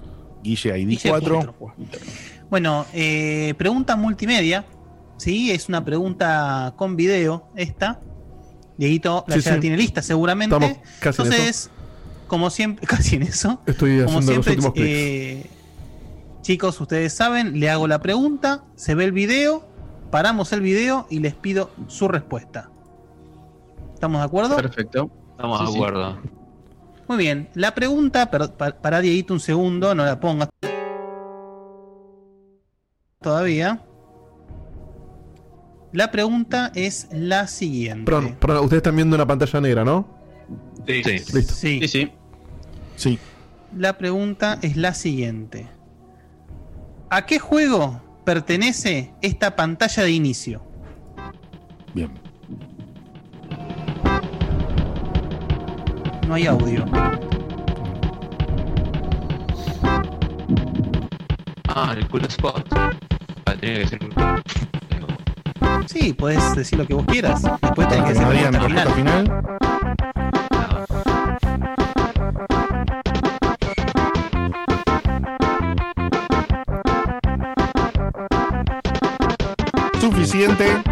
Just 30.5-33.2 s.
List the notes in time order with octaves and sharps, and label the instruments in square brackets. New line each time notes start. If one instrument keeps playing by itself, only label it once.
[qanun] G3 G#4 C#5